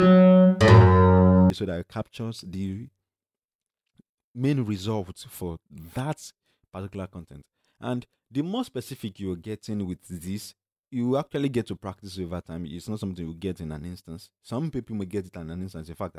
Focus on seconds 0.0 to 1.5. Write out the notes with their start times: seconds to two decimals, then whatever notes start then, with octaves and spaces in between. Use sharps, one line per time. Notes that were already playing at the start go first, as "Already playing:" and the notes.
Already playing: F#3
0.61 A2
0.68 F#2